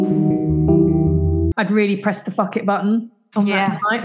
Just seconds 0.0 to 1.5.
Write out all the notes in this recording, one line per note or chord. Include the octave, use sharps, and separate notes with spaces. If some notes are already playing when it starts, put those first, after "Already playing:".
Already playing: F#3 G3 D#4 F#4
D#3
D#3
D#2
F#3 E4 G4
D#3
E2
E2